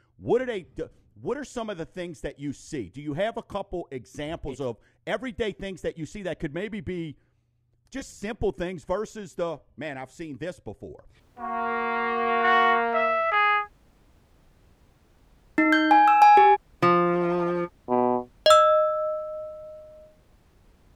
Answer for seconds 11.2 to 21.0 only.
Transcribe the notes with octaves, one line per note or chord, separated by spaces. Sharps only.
A#3 F#4
F#4
E5
G#4
D#4
G6
G#5
E6
G#5
G4
F3
B2
D#5 E6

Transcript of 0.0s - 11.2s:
What are they? do- What are some of the things that you see? Do you have a couple examples of everyday things that you see that could maybe be just simple things versus the man? I've seen this before.